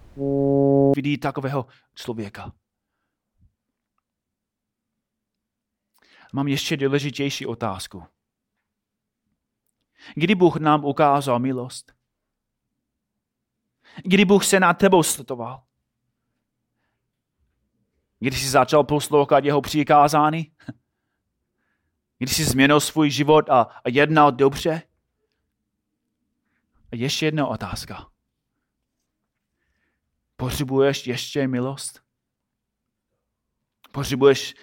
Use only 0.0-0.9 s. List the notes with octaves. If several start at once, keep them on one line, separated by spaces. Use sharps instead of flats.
C#3